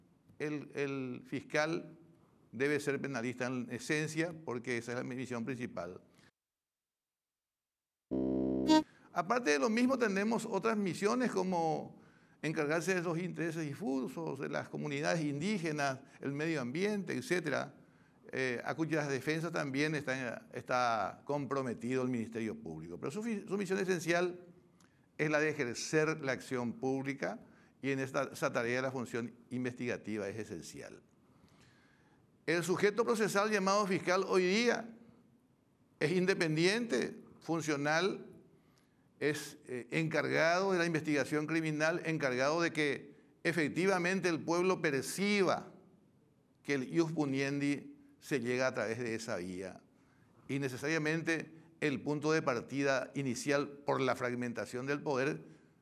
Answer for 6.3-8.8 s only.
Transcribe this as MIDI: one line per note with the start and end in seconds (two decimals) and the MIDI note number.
8.11 8.79 36
8.67 8.77 63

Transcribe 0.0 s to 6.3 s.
el, el, fiscal debe ser penalista en esencia porque esa es la misión principal.